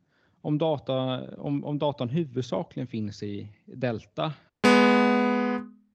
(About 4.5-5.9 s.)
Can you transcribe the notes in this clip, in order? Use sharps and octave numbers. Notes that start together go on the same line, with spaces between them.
G#3 B3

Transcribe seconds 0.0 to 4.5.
Om, data, om, om datan huvudsakligen finns i delta